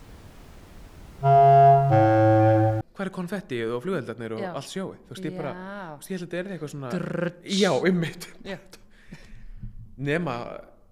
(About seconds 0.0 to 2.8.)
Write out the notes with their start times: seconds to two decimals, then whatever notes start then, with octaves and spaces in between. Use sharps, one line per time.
1.23 C#3
1.91 A2